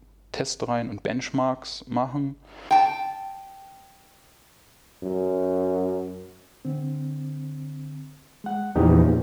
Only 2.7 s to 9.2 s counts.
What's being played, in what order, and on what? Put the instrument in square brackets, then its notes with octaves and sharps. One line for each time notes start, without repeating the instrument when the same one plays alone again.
[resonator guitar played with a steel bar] G5 A5
[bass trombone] F#2
[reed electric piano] D3 C4
G#3 F#5
[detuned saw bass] E2 [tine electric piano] A#2 C#3 F3 [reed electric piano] A#3 D#4 G4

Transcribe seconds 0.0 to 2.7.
Testreihen und Benchmarks machen.